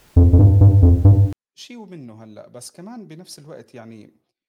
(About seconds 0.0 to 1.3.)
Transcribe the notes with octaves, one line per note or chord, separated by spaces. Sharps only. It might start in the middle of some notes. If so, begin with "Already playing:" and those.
F2
F2
G2
G2
F2
G2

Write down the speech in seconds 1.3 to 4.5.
شي ومنه هلأ، بس كمان بنفس الوقت يعني